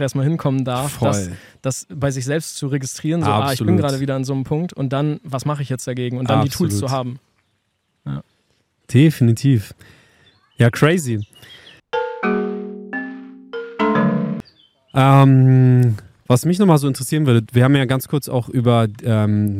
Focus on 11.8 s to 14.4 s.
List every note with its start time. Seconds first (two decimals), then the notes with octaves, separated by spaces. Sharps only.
11.93 A#4 B4 A5
12.23 G3 A#3 F#4 G#4
12.93 C4
13.53 A#4
13.79 G#3 A3 D4 A4 B5 C6
13.95 D3 D#3 F#3 G3 A3 B4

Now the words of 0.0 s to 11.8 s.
erstmal hinkommen darf, das, das, bei sich selbst zu registrieren, so, ah, ich bin gerade wieder an so einem Punkt und dann, was mache ich jetzt dagegen und dann Absolut. die Tools zu haben. Ja. Definitiv. Ja, crazy.